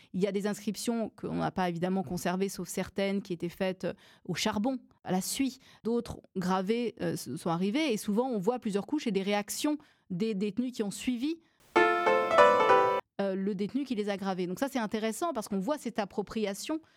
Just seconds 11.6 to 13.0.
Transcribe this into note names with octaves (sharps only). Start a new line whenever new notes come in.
F4 A4
A4 C5
E5
B4 D5
A4
G4 B4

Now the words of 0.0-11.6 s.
Il y a des inscriptions qu'on n'a pas évidemment conservées, sauf certaines qui étaient faites euh, au charbon, à la suie. D'autres gravées euh, sont arrivées et souvent on voit plusieurs couches et des réactions des détenus qui ont suivi